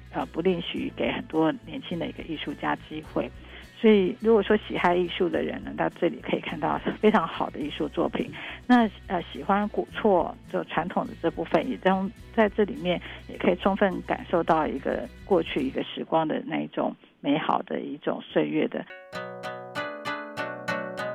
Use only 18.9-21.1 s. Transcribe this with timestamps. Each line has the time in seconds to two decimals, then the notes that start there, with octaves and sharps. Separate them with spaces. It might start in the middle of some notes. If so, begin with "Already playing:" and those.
Already playing: F#4 C#5
19.13 B2 F#3 B3
19.43 B2 F#3 B3
19.75 A3 D4 G#4 B4 D5
20.05 A3 D4 G#4 B4 D5
20.37 B2 F#3 A3 D4 F#4
20.68 B2 F#3 A3 D4 F#4
20.97 B2 G#3 B3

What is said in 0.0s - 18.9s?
呃不吝许给很多年轻的一个艺术家机会，所以如果说喜爱艺术的人呢，到这里可以看到 非常好的艺术作品。那呃喜欢古厝就传统的这部分，也将在这里面也可以充分感受到一个过去一个时光的那一种美好的一种岁月的。